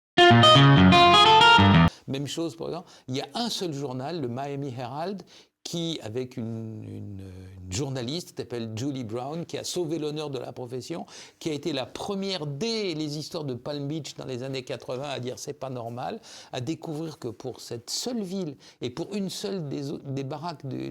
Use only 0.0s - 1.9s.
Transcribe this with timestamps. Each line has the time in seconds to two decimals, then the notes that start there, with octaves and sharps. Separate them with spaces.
0.18 F4
0.31 A#2
0.43 D#5
0.55 C#3
0.77 F#2
0.92 F4
1.14 G#4
1.26 A4
1.41 A#4
1.58 G2
1.74 E2